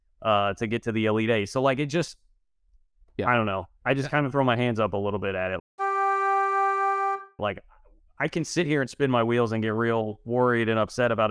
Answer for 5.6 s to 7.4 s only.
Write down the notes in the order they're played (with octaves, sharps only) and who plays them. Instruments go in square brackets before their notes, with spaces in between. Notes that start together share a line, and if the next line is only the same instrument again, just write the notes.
[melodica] G4 G5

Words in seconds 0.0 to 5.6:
uh, to get to the Elite Eight. So like it just, yeah. I don't know. I just kind of throw my hands up a little bit at it.